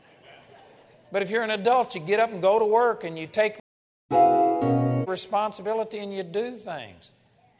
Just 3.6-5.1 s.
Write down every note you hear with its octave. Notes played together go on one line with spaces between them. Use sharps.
E4 F#4 G#4 B4 D#5 F5
B2 C#4 A#4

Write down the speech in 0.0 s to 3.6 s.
But if you're an adult, you get up and go to work and you take